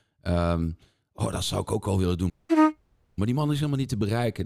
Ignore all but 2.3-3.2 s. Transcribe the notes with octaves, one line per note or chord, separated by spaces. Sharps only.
E4
D#4